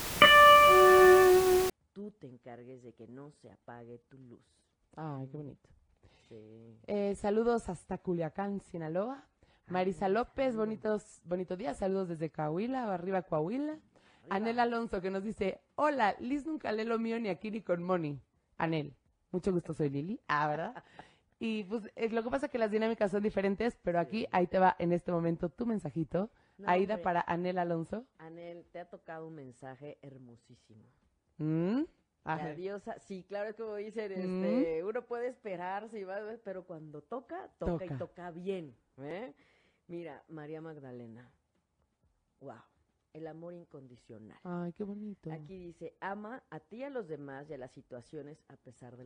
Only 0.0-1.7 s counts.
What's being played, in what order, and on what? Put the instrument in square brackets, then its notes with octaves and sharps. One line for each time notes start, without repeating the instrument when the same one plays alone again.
[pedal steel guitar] D5
[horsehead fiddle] F#4